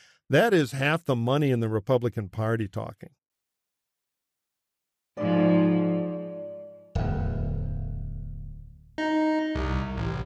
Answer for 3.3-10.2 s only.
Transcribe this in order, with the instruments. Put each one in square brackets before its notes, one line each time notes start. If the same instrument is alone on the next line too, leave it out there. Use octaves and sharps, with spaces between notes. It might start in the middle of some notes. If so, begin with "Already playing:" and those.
[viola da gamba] G#2 F3 [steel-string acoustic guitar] D5
[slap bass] D1 E2
[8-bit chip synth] D#4
C2
A1